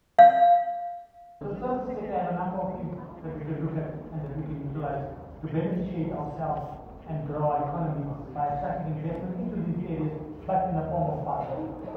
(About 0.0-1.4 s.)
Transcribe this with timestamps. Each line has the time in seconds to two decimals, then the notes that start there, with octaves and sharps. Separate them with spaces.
0.19 F5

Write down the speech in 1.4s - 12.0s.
it. So service sector have a number of things that we can look at and that we can utilize to beneficiate ourselves and grow our economy by attracting investment into these areas, but in the form of partnership.